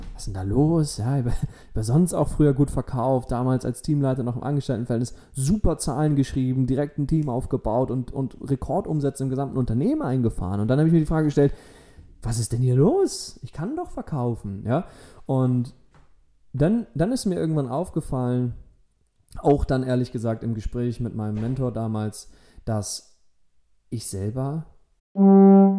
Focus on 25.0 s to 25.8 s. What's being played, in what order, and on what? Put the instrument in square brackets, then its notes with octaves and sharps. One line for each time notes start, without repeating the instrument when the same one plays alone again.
[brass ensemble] G3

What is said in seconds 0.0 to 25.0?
was ist denn da los? Ja, ich habe sonst auch früher gut verkauft, damals als Teamleiter noch im Angestelltenverhältnis, super Zahlen geschrieben, direkt ein Team aufgebaut und, und Rekordumsätze im gesamten Unternehmen eingefahren. Und dann habe ich mir die Frage gestellt, was ist denn hier los? Ich kann doch verkaufen, ja. Und dann, dann ist mir irgendwann aufgefallen, auch dann ehrlich gesagt im Gespräch mit meinem Mentor damals, dass ich selber